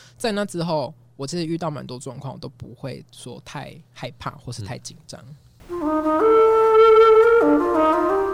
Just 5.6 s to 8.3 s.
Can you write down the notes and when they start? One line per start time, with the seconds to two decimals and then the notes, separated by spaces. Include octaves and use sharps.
5.69 F4
5.81 D4
5.86 D#4
6.03 D#4
6.20 A4
7.23 A#4
7.41 D4
7.58 F4
7.75 D#4
7.93 F4
8.09 G4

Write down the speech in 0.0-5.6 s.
在那之后，我其实遇到蛮多状况，我都不会说太害怕或是太紧张。